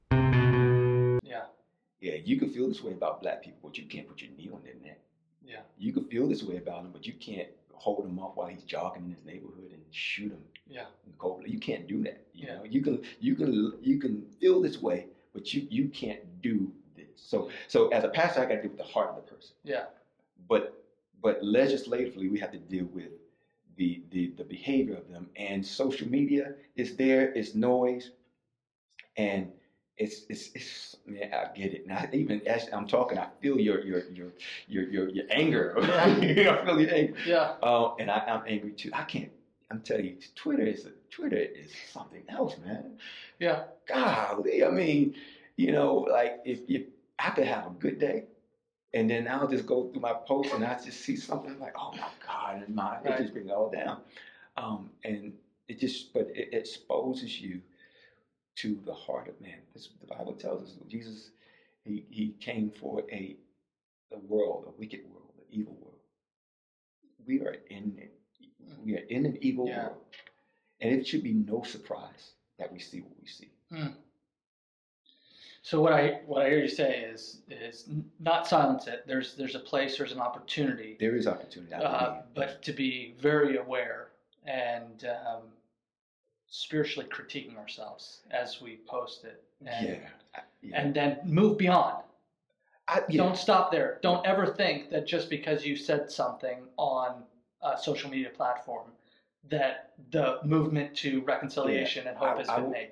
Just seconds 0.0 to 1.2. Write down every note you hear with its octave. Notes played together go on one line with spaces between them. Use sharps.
C3
B2
B2